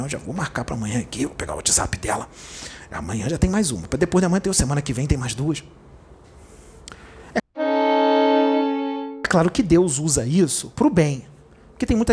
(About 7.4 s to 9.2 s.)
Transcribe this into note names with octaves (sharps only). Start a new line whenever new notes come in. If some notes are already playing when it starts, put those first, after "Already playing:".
C#4 D#4 A4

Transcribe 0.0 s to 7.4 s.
eu já vou marcar para amanhã aqui, vou pegar o WhatsApp dela. Amanhã já tem mais uma. Para depois da manhã tem semana que vem tem mais duas. É